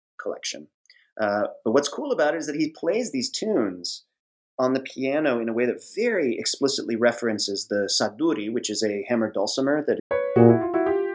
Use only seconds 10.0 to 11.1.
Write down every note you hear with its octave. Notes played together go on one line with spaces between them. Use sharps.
B4 C#5
A#2 F#4 G#4
E4 F#4
F4
E4 F#4
F4 G4